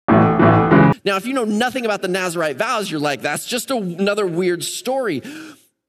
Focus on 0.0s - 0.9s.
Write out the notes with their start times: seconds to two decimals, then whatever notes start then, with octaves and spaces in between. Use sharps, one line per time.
0.08 A1 A2 E3
0.39 A1 A2 E3
0.71 C#3 E3 G#3